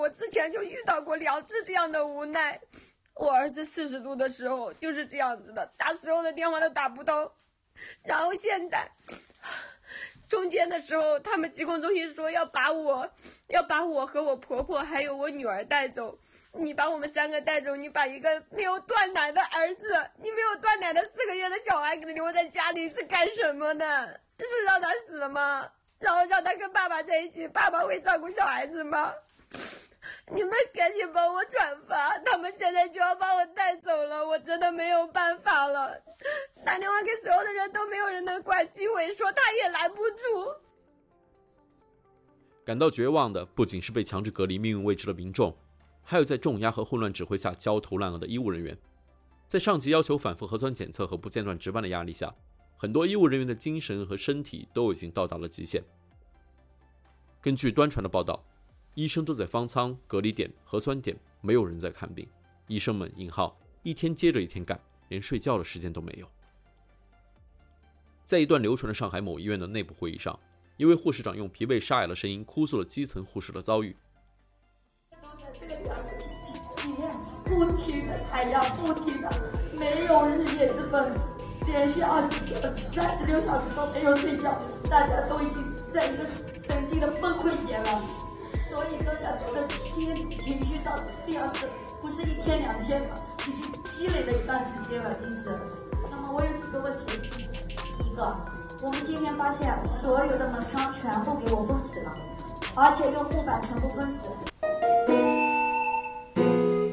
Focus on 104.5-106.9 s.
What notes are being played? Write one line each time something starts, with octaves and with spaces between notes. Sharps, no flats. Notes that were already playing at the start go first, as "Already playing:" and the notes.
D#5
A#4 F5
B3 D#4 B4
A5
F3 B3 G#4